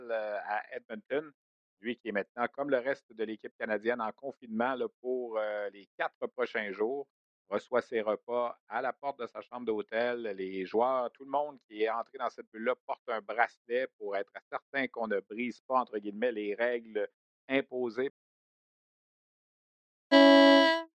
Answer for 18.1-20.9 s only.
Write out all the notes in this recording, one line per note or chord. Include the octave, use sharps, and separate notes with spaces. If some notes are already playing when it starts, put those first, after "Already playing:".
C#4 E4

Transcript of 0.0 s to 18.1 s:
euh, à Edmonton. Lui qui est maintenant, comme le reste de l'équipe canadienne, en confinement pour euh, les quatre prochains jours, reçoit ses repas à la porte de sa chambre d'hôtel. Les joueurs, tout le monde qui est entré dans cette bulle-là porte un bracelet pour être certain qu'on ne brise pas, entre guillemets, les règles imposées